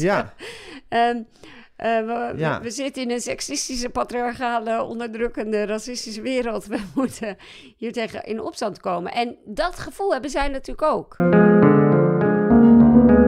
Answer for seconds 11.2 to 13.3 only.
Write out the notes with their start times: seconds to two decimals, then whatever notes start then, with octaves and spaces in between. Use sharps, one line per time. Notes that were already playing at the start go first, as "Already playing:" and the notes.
Already playing: F3 B3
11.33 G#3
11.63 D3
11.92 F3
12.21 G#3
12.50 D2 A#3
12.80 D2
12.95 B3
13.09 G#3